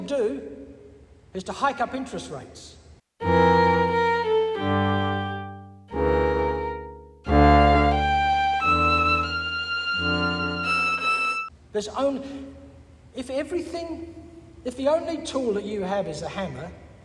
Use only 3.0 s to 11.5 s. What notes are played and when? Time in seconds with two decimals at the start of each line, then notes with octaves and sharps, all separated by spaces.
3.24 F2 E3 A#4
3.92 A#4
4.25 A4
4.59 G2 D3 G4
5.93 D2 C#3 E3 A#4
7.28 D2 D3 F5
7.95 G5
8.63 E2 D3 E6
9.30 F6
9.98 F2 D3
10.65 E6
10.99 E6